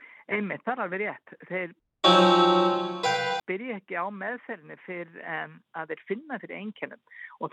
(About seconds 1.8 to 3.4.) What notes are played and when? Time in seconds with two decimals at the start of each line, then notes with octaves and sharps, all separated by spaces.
2.04 F3 F#3 C4 C#4 D#4
3.04 B4 F5 G5